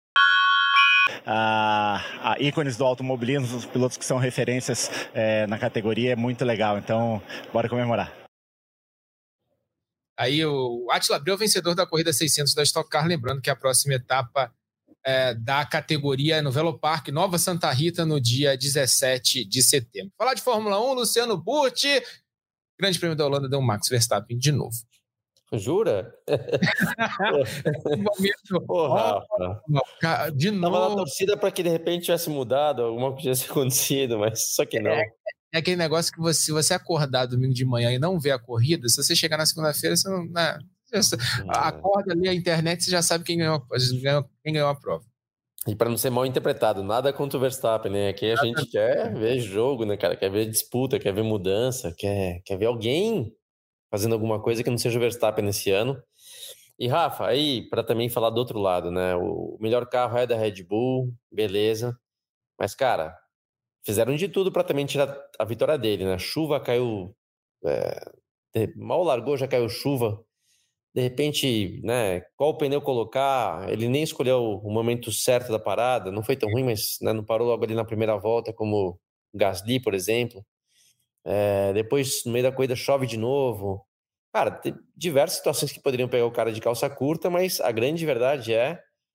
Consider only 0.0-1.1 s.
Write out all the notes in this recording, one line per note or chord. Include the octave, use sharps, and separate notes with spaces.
C#6 F6 F#6 G#6 G7
F#6
C#6 F6 D7 D#7 F#7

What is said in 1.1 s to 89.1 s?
a, a ícones do automobilismo, os pilotos que são referências é, na categoria é muito legal. Então, bora comemorar. Aí o Atila Abreu, vencedor da corrida 600 da Stock Car, lembrando que a próxima etapa é, da categoria no Velo Parque Nova Santa Rita no dia 17 de setembro. Falar de Fórmula 1, Luciano Burti, Grande Prêmio da Holanda deu Max Verstappen de novo. Jura? Porra, de novo. Tava na torcida para que de repente tivesse mudado, alguma coisa tivesse acontecido, mas só que não. É, é aquele negócio que você, se você acordar domingo de manhã e não ver a corrida, se você chegar na segunda-feira, você não. Né, Acorda ali a internet, você já sabe quem ganhou, quem ganhou a prova. E para não ser mal interpretado, nada contra o Verstappen, né? Aqui a gente quer ver jogo, né, cara? Quer ver disputa, quer ver mudança, quer, quer ver alguém fazendo alguma coisa que não seja o Verstappen nesse ano. E Rafa, aí para também falar do outro lado, né? O melhor carro é da Red Bull, beleza. Mas cara, fizeram de tudo para também tirar a vitória dele, né? chuva caiu, é, mal largou já caiu chuva de repente, né, qual pneu colocar, ele nem escolheu o momento certo da parada, não foi tão ruim, mas né, não parou logo ali na primeira volta, como Gasly, por exemplo. É, depois, no meio da corrida, chove de novo. Cara, tem diversas situações que poderiam pegar o cara de calça curta, mas a grande verdade é